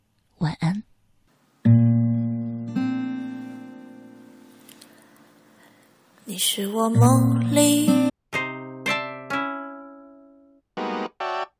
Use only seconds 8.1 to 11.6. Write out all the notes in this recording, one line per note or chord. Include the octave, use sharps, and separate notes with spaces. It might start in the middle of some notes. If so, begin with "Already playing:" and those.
C3 D#4 C5
C5 D5 E5 A5
C#4 E4
G3 G#3 A#3 B3 D#4 F#4
F#4 C#5 D5 E5 G5 A5